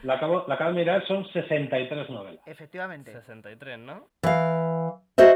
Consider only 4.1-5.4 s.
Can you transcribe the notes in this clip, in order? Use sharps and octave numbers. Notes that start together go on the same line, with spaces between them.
E3 F5
F#4 C5 D#5 E5